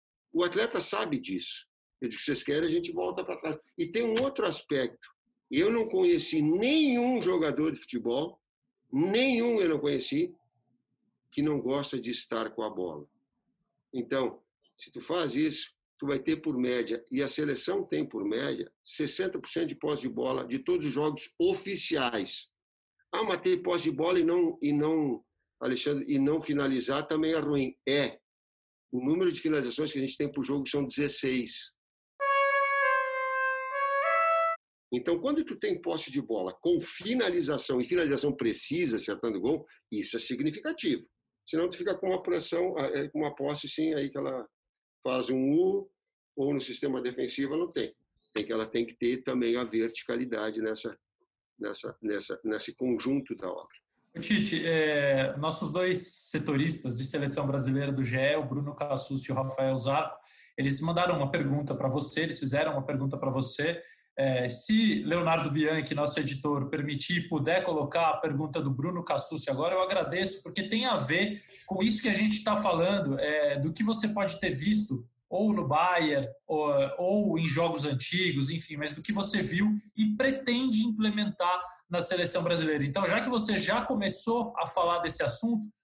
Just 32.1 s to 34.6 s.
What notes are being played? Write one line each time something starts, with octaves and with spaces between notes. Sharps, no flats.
C#5
C#5
C5
C#5
E5